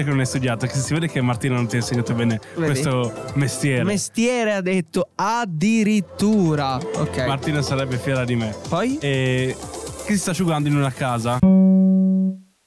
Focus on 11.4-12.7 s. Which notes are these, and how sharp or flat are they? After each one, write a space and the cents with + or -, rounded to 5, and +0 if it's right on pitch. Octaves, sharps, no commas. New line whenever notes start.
F#3 +40